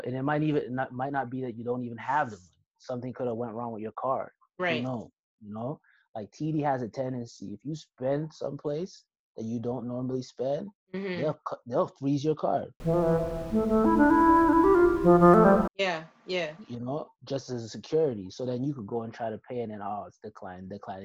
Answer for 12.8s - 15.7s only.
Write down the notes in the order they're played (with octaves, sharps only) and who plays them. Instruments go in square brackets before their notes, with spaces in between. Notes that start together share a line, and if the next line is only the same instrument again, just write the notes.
[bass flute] E3
F3
E3
A3
A3
E4
D4
E4
D4
E4
G4
F4
F3
F3
A3
G3